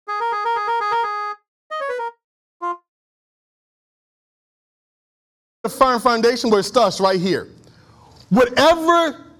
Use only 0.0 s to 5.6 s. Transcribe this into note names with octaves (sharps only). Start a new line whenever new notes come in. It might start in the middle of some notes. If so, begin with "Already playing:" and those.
G#4
A#4
G#4
A#4
G#4
A#4
G#4
A#4
G#4
D#5
C#5
B4
A#4
F4